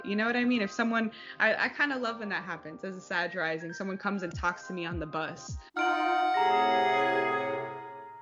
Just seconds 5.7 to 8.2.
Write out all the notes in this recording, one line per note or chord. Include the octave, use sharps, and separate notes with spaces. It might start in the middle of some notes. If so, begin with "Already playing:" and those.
D#4 F4 F#5 F6 D7 F#7
A2 C3 G#4 A#5 A#6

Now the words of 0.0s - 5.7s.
You know what I mean? If someone, I, I kind of love when that happens as a Sag rising. Someone comes and talks to me on the bus